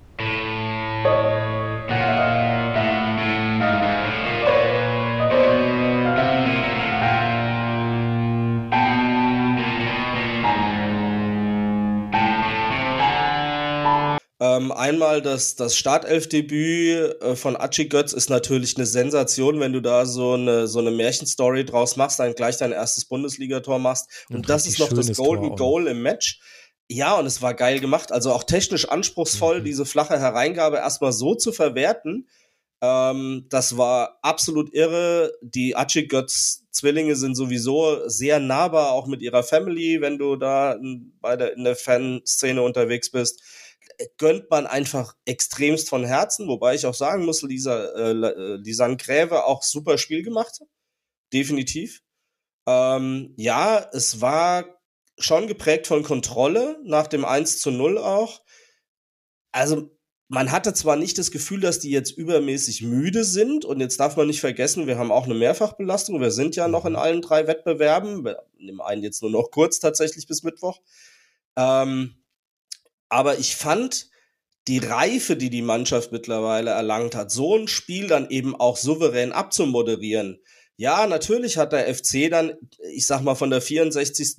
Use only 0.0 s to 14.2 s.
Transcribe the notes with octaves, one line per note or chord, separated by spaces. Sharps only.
A2
C#5 D#5
A#2 F#5
F5
E5
D#5 F5
A2 E5 F#5
A2
G#2 D#5 F5
G#2
A2
A#2
D5
A#2 B4 C#5
D#5
B2 C5 D5
F5
C3 E5 F#5
A#2
A#2
A2
F5
F#5
A#2 F5 G5
B2 G5 A5
A#2
A#2
B2
A#2
G#2 G#5 A#5
A2 G5 A5
A2
C3
D3 G#5 A#5
A5 B5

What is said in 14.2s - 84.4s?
Ähm, einmal das, das Startelfdebüt äh, von Achi Götz ist natürlich eine Sensation, wenn du da so eine, so eine Märchenstory draus machst, dann gleich dein erstes Bundesligator machst. Und, Und das ist noch das Golden Goal im Match. Ja, und es war geil gemacht. Also auch technisch anspruchsvoll, mhm. diese flache Hereingabe erstmal so zu verwerten. Ähm, das war absolut irre. Die Achik-Götz-Zwillinge sind sowieso sehr nahbar, auch mit ihrer Family, wenn du da bei der, in der Fanszene unterwegs bist. Gönnt man einfach extremst von Herzen, wobei ich auch sagen muss, Lisa, äh, Lisanne Gräve auch super Spiel gemacht. Definitiv. Ähm, ja, es war schon geprägt von Kontrolle, nach dem 1 zu 0 auch. Also man hatte zwar nicht das Gefühl, dass die jetzt übermäßig müde sind und jetzt darf man nicht vergessen, wir haben auch eine Mehrfachbelastung, wir sind ja noch in allen drei Wettbewerben, wir nehmen einen jetzt nur noch kurz tatsächlich bis Mittwoch. Ähm, aber ich fand die Reife, die die Mannschaft mittlerweile erlangt hat, so ein Spiel dann eben auch souverän abzumoderieren, ja, natürlich hat der FC dann, ich sag mal, von der 64.